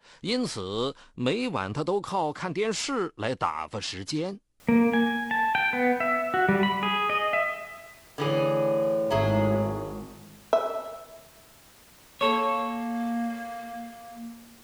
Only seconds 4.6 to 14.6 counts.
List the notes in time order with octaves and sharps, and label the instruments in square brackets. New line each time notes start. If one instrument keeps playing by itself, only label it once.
[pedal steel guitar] A#3
G#5
A5
G5
B3
E5
F#4
G3
B5
G#4
D#5
E5
[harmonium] A2 [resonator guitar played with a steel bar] D3 E3 G#4
[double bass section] G#1 [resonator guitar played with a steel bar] F#3 E4 G#4
[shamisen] E5
[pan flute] A#3 [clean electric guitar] A4 C#5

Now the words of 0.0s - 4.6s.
因此每晚她都靠看电视来打发时间。